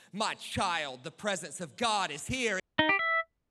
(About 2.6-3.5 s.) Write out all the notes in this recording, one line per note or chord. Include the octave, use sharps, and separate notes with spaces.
D#4
G4
E5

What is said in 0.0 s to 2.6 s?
My child, the presence of God is here.